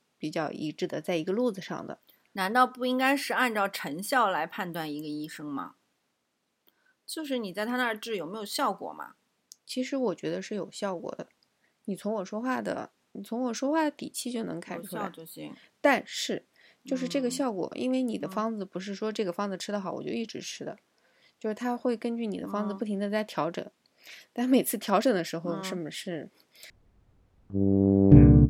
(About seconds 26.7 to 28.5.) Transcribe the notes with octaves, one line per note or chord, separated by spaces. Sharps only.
G2
C2 A#2 D3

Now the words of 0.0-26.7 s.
比较一致的，在一个路子上的。难道不应该是按照成效来判断一个医生吗？就是你在他那儿治有没有效果嘛？其实我觉得是有效果的，你从我说话的，你从我说话的底气就能看出来。就行。但是，就是这个嗯效果，因为你的嗯方子不是说这个方子吃的好我就一直吃的，就是他会根据你的方子嗯不停的在调整，但每次调整的时候嗯是不是